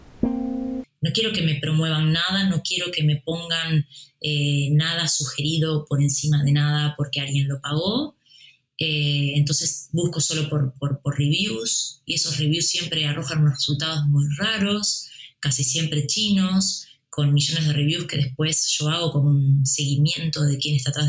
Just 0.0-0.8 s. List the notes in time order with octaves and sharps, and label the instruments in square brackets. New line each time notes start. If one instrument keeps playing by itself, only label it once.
[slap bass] A#3 C4